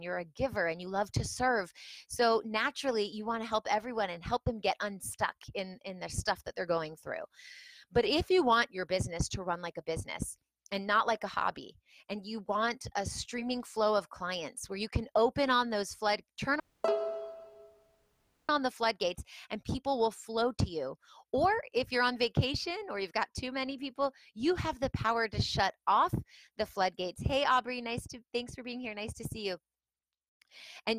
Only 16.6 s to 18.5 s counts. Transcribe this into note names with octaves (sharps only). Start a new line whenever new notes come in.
G#4 E5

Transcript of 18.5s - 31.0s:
on the floodgates, and people will flow to you. Or if you're on vacation or you've got too many people, you have the power to shut off the floodgates. Hey, Aubrey, nice to, thanks for being here. Nice to see you. And